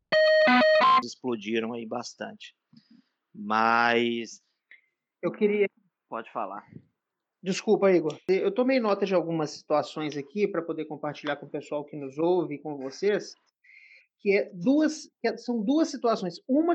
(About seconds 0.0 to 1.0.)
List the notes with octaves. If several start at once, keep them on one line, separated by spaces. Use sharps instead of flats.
D#5
B3
D#5
B3 C6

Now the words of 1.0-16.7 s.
explodiram aí bastante. Mas Eu queria, pode falar. Desculpa, Igor. Eu tomei nota de algumas situações aqui para poder compartilhar com o pessoal que nos ouve e com vocês, que é duas, que é, são duas situações. Uma